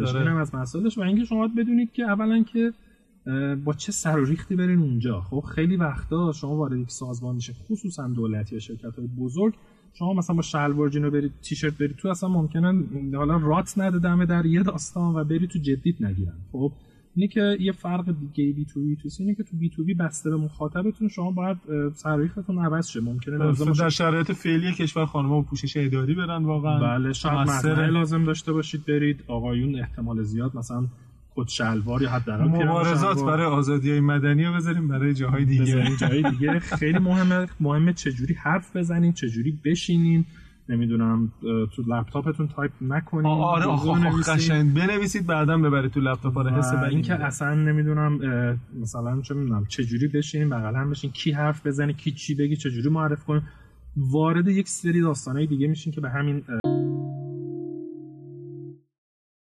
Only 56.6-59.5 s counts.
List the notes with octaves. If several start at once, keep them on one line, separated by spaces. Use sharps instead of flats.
C#3 D#4 F4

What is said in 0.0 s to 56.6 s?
داره از مسائلش و اینکه شما بدونید که اولا که با چه سر و ریختی برین اونجا. خب خیلی وقتا شما وارد یک سازمان میشه خصوصا دولتی یا شرکت های بزرگ. شما مثلا با شلوار جینو برید تیشرت برید تو اصلا ممکنه حالا رات نده دمه در یه داستان و برید تو جدید نگیرن. خب اینه که یه فرق دیگه بی تو بی تو سی اینه که تو بی تو بی بسته به مخاطبتون شما باید سرریختتون عوض شه. ممکنه لازم در شرایط فعلی کشور خانم‌ها پوشش اداری برن واقعا. بله شاید لازم داشته باشید برید. آقایون احتمال زیاد مثلا کت شلوار یا حداقل مبارزات برای آزادی های مدنی رو بذاریم برای جاهای دیگه. جاهای دیگه. خیلی مهمه مهمه چجوری حرف بزنین چجوری بشینین نمی‌دونم تو لپتاپتون تایپ نکنید. آره قشنگ. بنویسید بعدا ببرید تو لپتاپ. رو حس این که اصلا نمی‌دونم مثلا چه می‌دونم چه جوری بشینیم بغل هم بشین کی حرف بزنه کی چی بگی چه جوری معرف کنیم وارد یک سری داستانهای دیگه میشین که به همین